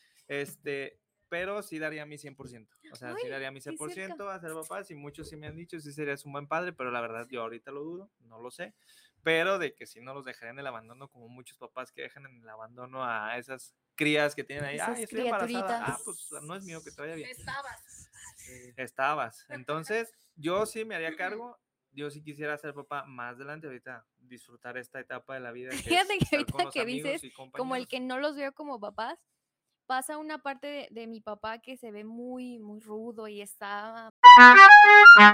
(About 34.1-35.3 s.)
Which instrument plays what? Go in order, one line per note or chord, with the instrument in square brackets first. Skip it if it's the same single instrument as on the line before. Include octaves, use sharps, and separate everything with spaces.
[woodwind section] B5
B3
G4
G#5
G#4
F6
G#3